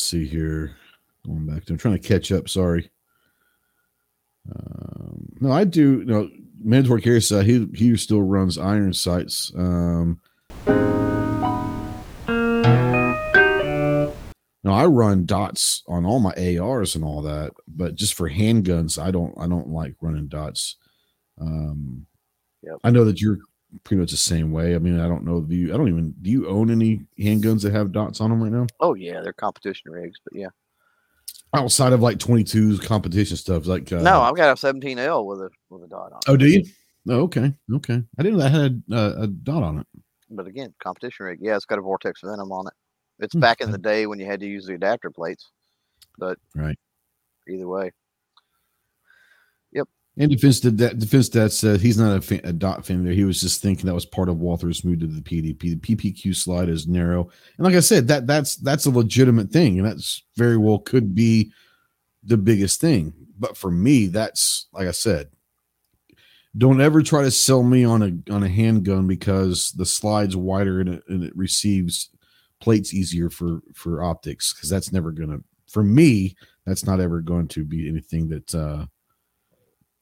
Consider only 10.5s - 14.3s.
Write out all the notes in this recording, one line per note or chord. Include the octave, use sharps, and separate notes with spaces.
D#1 A1 F#2 G#3 C4 D#4 F#6
F#5 B5
A#3
B2 E3
D#5
D#4 F#4 G4 G6
D3 D5